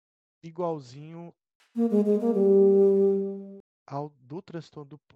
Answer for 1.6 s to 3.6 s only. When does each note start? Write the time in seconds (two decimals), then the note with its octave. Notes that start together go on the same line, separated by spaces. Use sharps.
1.76 A#3
1.91 G#3
2.06 G#3
2.21 A#3
2.35 G3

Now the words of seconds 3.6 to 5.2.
ao do transtorno do,